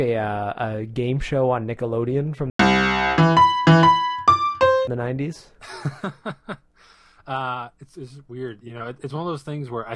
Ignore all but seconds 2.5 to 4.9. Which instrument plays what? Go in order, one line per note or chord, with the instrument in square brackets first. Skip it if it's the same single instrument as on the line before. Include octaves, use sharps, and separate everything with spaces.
[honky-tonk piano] C2
E3
B5
E3
B5
D6
C5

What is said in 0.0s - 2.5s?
a uh, a game show on Nickelodeon from